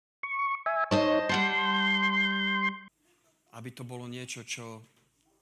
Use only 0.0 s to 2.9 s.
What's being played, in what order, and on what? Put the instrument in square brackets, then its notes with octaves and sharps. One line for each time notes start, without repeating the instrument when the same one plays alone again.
[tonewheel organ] C#6
E5 G#5
[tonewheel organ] D#4 C#5 [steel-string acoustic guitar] C5 D#5 A5
[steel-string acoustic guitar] G3 F#5 A5 [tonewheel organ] C6 G6